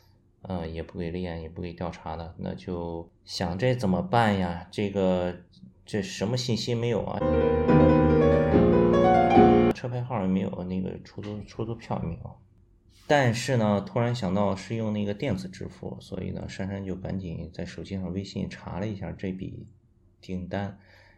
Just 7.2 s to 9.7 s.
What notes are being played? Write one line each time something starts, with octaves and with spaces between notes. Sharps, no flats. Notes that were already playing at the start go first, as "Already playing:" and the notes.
Already playing: E1 D#2 D#3 B4 C5
A#4
B4
E1 D#2 D#3 B4
C5
B4
A#4
C#5
D5
A#1 A#2 F3 G#3
B4
C#5
F#5
F5
G5
A#1 A#2 F3 G#3 F#5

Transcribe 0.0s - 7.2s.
嗯，也不给立案，也不给调查的。那就想这怎么办呀？这个这什么信息没有啊？